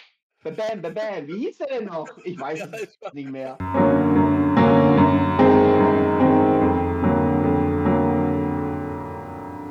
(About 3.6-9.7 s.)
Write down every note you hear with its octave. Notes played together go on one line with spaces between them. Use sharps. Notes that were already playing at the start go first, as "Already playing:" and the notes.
Already playing: F#2
D3 F#3 A#3 C#4
F#2
D3 F#3 A#3 C#4
F#2
D#3 G#3 C4
F#2
D#3 G#3 C4
F2
D3 F#3 A#3
F2
D3 F#3 A#3